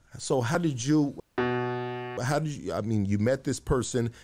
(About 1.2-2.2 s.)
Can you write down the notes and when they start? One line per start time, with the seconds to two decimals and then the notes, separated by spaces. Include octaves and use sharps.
1.38 B2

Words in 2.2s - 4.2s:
How did you? I mean, you met this person.